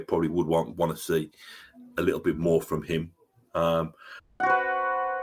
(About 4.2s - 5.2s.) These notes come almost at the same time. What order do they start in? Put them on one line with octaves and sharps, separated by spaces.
F#5 F#4 C5 B4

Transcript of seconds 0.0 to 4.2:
I probably would want want to see a little bit more from him. Um,